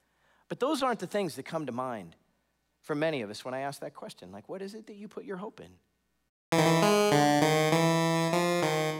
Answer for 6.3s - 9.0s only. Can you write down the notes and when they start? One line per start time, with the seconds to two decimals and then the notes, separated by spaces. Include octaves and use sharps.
6.52 E3
6.58 D#3
6.66 E3
6.82 G#3
7.12 D3
7.42 D#3
7.72 E3
8.33 F3
8.63 D#3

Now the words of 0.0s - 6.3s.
But those aren't the things that come to mind for many of us when I ask that question. Like, what is it that you put your hope in?